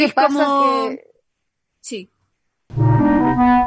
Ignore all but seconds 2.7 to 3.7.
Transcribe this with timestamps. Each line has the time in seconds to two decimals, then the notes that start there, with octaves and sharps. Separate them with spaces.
2.72 A#2 C#3 D#4
2.98 G#3 A3 B3 D4 D#4
3.20 C3 B3 D#4
3.36 B3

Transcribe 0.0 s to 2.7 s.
pasa como... que Sí,